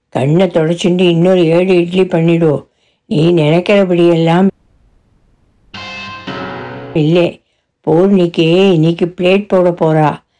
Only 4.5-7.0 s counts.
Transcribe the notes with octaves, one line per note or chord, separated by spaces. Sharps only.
G2 C5
B1 F#2 C#3 F#3